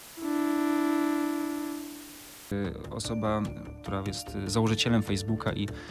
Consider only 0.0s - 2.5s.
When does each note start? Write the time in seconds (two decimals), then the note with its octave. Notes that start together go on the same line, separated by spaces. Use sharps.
0.20 D4 E4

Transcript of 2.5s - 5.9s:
osoba, która jest założycielem Facebooka i